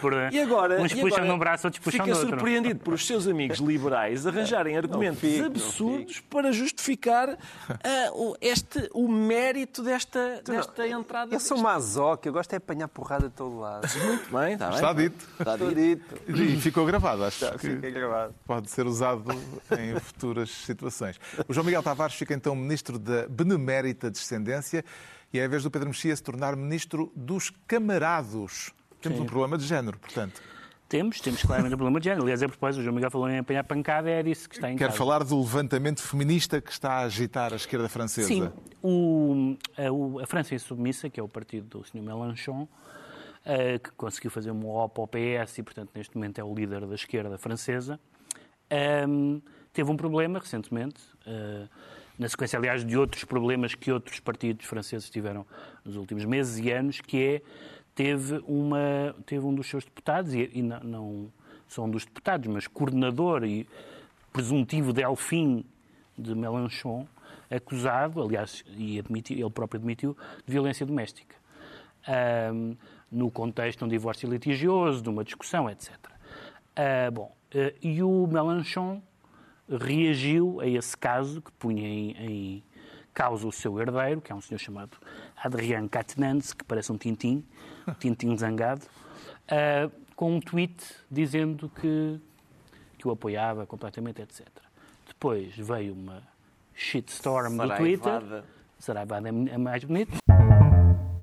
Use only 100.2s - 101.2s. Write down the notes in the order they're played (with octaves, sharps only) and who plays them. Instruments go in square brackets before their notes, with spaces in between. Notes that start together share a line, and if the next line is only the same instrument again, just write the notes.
[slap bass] F#2
A2
G#2
D3
F2